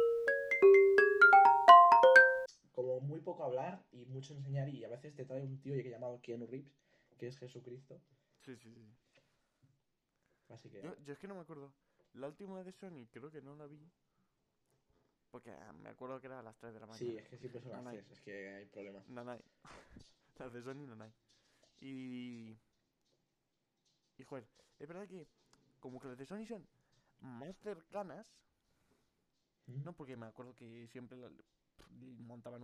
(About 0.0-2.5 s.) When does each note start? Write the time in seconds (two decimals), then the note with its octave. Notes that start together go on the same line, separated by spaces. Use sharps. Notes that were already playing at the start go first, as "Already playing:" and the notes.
Already playing: A#4
0.27 C#5 G#6
0.51 C7
0.62 G4
0.74 C7
0.98 G#4 G#6
1.22 F6
1.33 G5
1.45 A#5
1.68 F5 C6
1.92 A#5
2.03 C5
2.16 G6